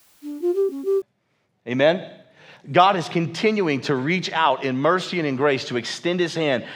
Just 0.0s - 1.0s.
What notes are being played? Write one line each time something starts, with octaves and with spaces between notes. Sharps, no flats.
D4
F4
G4
C#4
G4